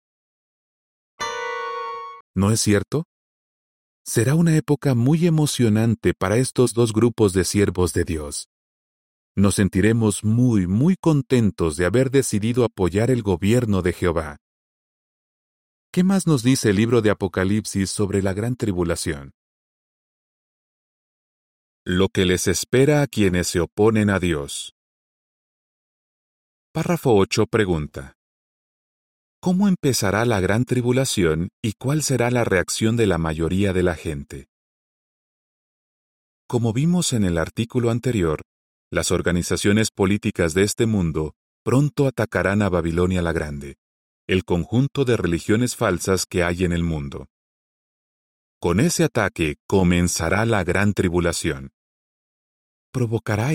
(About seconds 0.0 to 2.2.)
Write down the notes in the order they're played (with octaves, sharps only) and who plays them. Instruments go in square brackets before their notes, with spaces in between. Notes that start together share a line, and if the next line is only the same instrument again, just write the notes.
[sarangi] A#4 [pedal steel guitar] B4 [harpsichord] D5 [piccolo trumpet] C#6